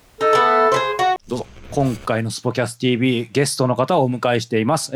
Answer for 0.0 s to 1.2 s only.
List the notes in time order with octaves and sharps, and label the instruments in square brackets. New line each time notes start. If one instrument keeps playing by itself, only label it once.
[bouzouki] D#4 [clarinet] A4
[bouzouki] A3 B3
G#4 B4 C5
F#4